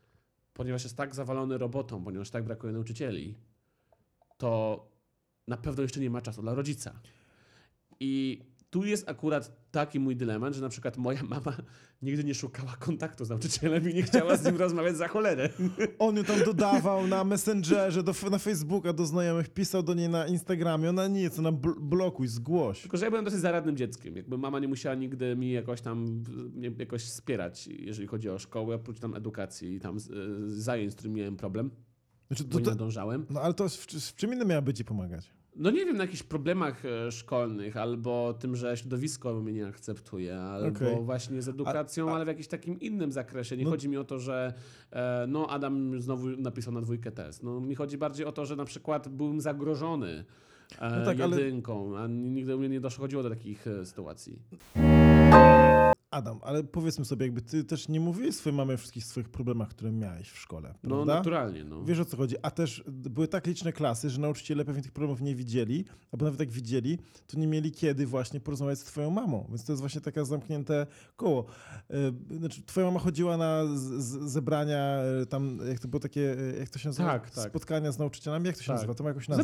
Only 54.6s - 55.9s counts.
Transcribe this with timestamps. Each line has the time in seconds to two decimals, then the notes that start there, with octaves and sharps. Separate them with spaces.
54.79 D#2 C#4
55.32 C5 D#5 A5